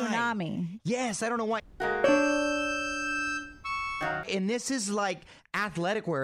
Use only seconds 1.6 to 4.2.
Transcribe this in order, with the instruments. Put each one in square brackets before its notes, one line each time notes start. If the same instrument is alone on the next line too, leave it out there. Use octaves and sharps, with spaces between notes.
[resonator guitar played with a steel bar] G#3 A#3 F#4
[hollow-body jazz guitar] D4 C#5 [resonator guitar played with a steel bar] D5 [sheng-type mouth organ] E6 G6
[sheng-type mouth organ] C#6 E6
[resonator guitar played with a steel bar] D#3 F#3 F5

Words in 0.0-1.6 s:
tsunami. Yes, I don't know why.